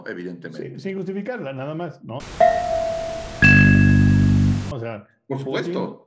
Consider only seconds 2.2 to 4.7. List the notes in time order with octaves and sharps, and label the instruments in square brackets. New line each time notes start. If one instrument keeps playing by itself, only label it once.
[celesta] E5 F5
[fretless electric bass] G1 [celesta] G#6 E7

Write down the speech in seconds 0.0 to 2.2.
Evidentemente. sin justificarla, nada más, ¿no?